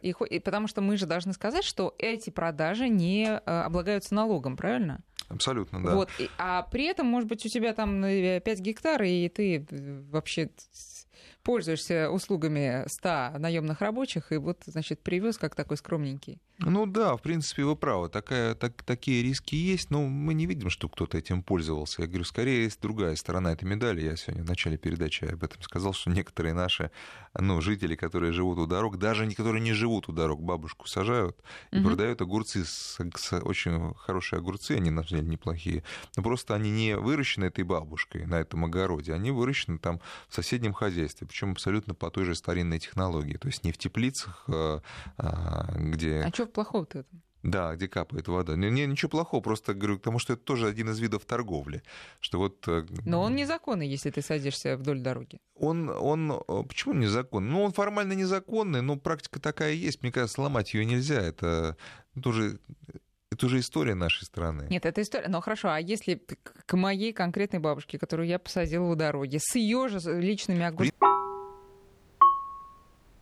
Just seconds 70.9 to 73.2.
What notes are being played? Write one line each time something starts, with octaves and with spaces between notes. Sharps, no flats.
G4 G#5 B5 E6
C#6